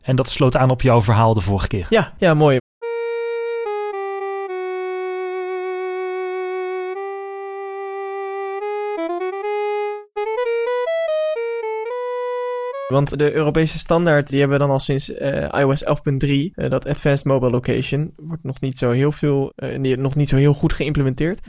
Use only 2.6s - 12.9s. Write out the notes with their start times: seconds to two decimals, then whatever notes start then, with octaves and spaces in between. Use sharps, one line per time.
2.83 A#4
3.66 G#4
3.93 G4
4.20 G4
4.49 F#4
6.95 G4
8.61 G#4
8.98 E4
9.09 F4
9.21 F#4
9.32 G4
9.43 G#4
10.17 G#4
10.26 A4
10.37 B4
10.46 A#4
10.67 B4
10.87 E5
11.08 D#5
11.36 A#4
11.62 A4
11.86 A#4
11.90 B4
12.73 C#5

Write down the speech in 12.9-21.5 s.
Want de Europese standaard, die hebben we dan al sinds uh, iOS 11.3. Uh, dat Advanced Mobile Location wordt nog niet zo heel veel, nog niet zo heel goed geïmplementeerd.